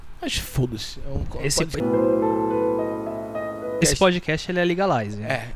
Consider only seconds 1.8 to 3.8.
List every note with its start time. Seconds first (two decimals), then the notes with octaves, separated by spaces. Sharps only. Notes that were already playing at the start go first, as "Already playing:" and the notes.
Already playing: B1 A2 F#3 B3 B4
1.93 C5
2.22 A4
2.50 B4
2.79 D#5
3.06 E5
3.35 D#5
3.62 B4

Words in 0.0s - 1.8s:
Mas foda-se. É um Esse podcast.